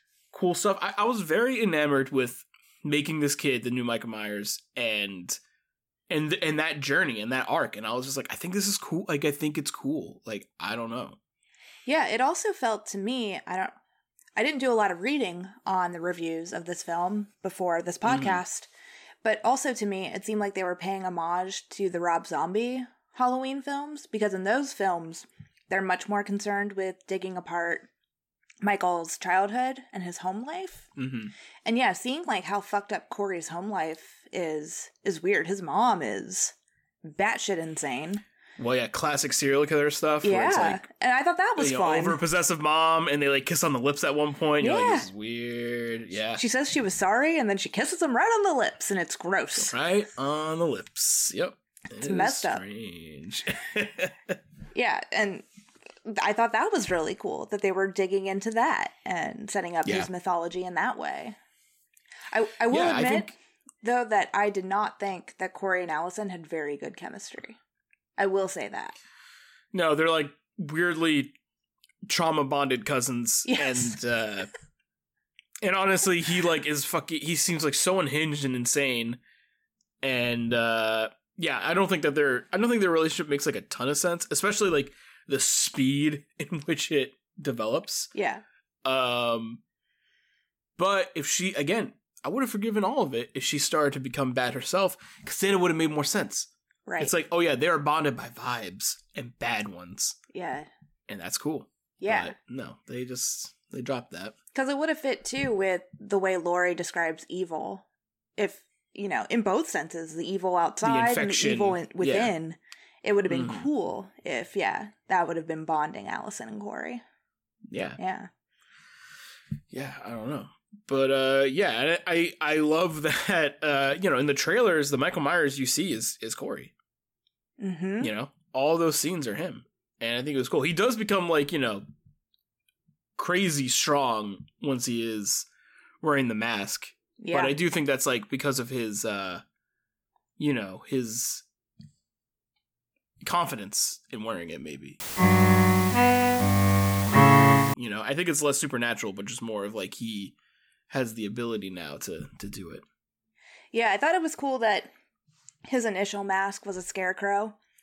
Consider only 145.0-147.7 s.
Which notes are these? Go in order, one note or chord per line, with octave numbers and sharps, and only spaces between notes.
G2 F#3
B3
G2
A2 C#3